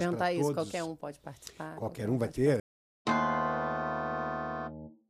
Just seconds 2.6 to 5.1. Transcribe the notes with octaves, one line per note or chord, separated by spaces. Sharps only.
D#2 A3 B3 F4 B4 C5 C6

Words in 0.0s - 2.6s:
É, perguntar isso, todos. qualquer um pode participar. Qualquer, qualquer um vai ter, participar.